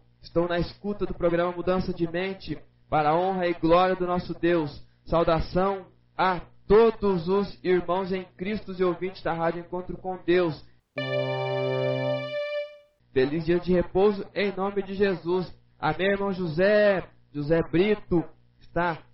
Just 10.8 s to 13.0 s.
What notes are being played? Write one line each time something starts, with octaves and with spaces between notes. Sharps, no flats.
C3 D5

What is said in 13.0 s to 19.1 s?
Feliz dia de repouso em nome de Jesus. Amém, irmão José. José Brito está